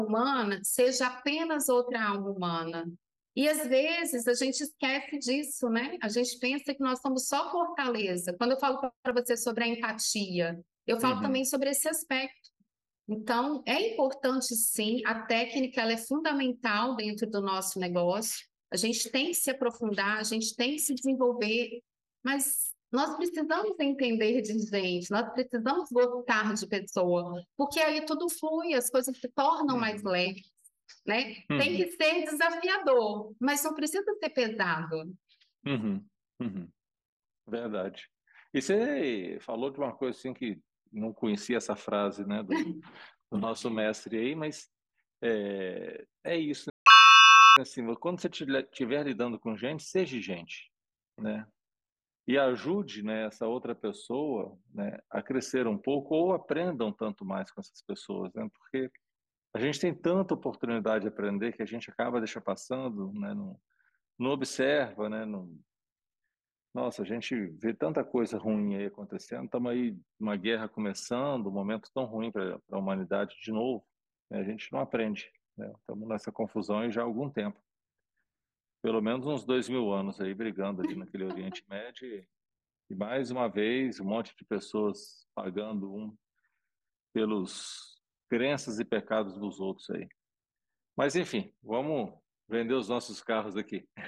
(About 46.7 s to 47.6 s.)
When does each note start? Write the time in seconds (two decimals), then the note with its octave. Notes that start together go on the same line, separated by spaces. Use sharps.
46.86 C#6 E6 G6 E7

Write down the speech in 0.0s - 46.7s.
humana, seja apenas outra alma humana. E às vezes a gente esquece disso, né? A gente pensa que nós somos só fortaleza. Quando eu falo para você sobre a empatia, Eu falo uhum. também sobre esse aspecto. Então, é importante sim, a técnica ela é fundamental dentro do nosso negócio. A gente tem que se aprofundar, a gente tem que se desenvolver, mas nós precisamos entender de gente, nós precisamos gostar de pessoa, porque aí tudo flui, as coisas se tornam mais uhum. leves, né? Uhum. Tem que ser desafiador, mas não precisa ser pesado. Uhum. Uhum. Verdade. E você falou de uma coisa assim que não conhecia essa frase, né, do, do nosso mestre aí, mas é, é isso,